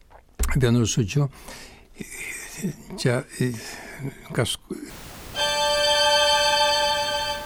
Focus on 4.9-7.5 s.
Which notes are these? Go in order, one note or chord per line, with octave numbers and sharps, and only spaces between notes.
D5 A5 G6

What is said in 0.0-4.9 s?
Vienu žodžiu, čia kažk...